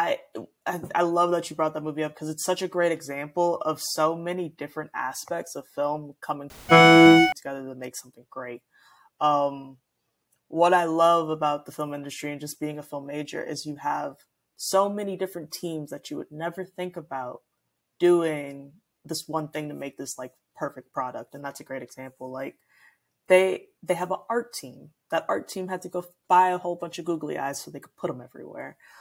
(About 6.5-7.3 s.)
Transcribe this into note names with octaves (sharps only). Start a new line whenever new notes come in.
E3 E4 F#5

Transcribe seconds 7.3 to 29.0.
together to make something great. Um, what I love about the film industry and just being a film major is you have so many different teams that you would never think about doing this one thing to make this like perfect product. And that's a great example. Like they, they have an art team. That art team had to go buy a whole bunch of googly eyes so they could put them everywhere.